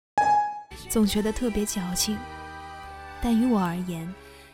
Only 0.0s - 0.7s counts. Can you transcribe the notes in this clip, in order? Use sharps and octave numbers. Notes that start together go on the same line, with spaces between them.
G#5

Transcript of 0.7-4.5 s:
总觉得特别矫情。但于我而言，